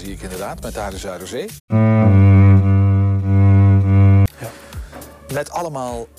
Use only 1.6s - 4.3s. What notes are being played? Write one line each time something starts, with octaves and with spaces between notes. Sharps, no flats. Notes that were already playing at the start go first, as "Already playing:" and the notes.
A2
G2
G2
G2
G2